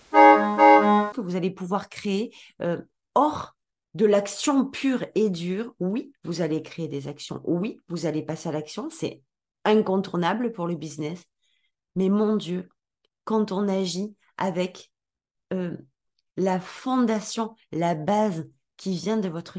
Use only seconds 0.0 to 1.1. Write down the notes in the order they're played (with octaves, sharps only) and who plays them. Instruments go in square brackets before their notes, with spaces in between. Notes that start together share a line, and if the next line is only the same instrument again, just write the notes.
[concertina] D#4 G#4 C#5
G#3
D#4 G#4 C#5
G#3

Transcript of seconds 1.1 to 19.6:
que vous allez pouvoir créer euh, hors de l'action pure et dure. Oui, vous allez créer des actions. Oui, vous allez passer à l'action. C'est incontournable pour le business. Mais mon Dieu, quand on agit avec euh, la fondation, la base qui vient de votre